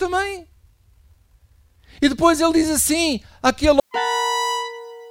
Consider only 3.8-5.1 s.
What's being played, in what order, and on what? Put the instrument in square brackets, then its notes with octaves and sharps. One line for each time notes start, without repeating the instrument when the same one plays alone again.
[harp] A#4 F#5 A5 [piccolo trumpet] B5